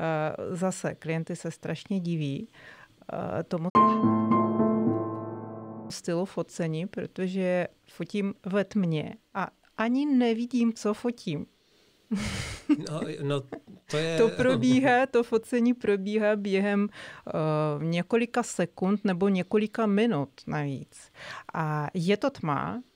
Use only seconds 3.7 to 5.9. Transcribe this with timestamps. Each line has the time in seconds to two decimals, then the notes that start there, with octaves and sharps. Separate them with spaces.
3.75 A3 C6
4.03 A2
4.31 A2 C6
4.59 A3
4.87 A2